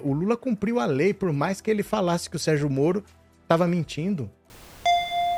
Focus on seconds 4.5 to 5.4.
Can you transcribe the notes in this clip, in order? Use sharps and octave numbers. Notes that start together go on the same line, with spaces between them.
F5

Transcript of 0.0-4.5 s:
O Lula cumpriu a lei, por mais que ele falasse que o Sérgio Moro estava mentindo.